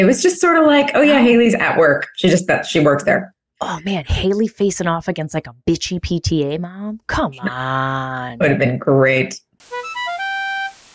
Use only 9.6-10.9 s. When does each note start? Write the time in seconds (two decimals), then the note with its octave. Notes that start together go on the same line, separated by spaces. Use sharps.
9.72 B4
9.84 E6
9.95 B5
10.07 F5
10.19 G5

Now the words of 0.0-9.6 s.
It was just sort of like, oh yeah, oh. Haley's at work. She just that she works there. Oh man, Haley facing off against like a bitchy PTA mom. Come on. Would have been great.